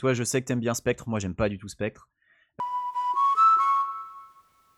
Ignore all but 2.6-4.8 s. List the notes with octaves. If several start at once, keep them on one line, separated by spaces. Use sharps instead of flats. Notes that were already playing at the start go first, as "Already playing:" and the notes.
Already playing: B5
B5
C#6
E6
C#6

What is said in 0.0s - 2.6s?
Toi, je sais que t'aimes bien Spectre, moi j'aime pas du tout Spectre.